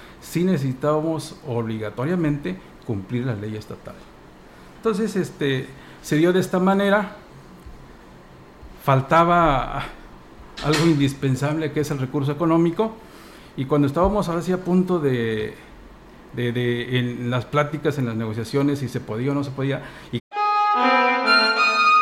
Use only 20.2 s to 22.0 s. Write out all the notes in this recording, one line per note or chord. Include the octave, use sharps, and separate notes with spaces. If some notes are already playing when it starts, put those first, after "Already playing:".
G#4
B3 C4
A3 F6
D#6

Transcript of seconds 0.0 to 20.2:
sí necesitábamos obligatoriamente cumplir la ley estatal. Entonces este, se dio de esta manera, faltaba algo indispensable que es el recurso económico y cuando estábamos ahora sí a punto de, de, en las pláticas, en las negociaciones, si se podía o no se podía, y